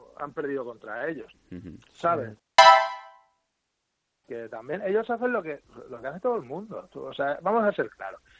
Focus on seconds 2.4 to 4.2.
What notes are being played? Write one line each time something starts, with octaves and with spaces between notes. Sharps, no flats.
E5 G5 A5 B5 C6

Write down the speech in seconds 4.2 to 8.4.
Que también ellos hacen lo que lo que hace todo el mundo. O sea, vamos a ser claros.